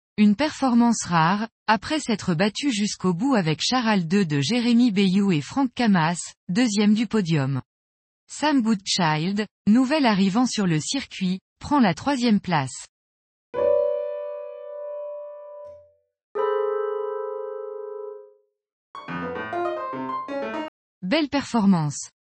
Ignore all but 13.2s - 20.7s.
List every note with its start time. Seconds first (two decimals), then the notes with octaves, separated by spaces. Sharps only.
13.54 B4 C#5 D5
16.35 G#4 A4 C5 B5
18.95 C#6
19.08 F2
19.22 B3
19.35 A2
19.53 F4
19.65 D#5
19.77 C5
19.93 C3
20.09 C6
20.28 C#4
20.42 A3
20.54 D#4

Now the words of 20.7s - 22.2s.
Belle performance.